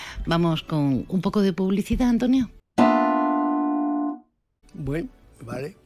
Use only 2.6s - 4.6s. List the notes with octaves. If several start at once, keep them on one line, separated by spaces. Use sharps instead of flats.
A#3 B3 D4 F4 E5 A5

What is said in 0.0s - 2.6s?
vamos con un poco de publicidad, Antonio.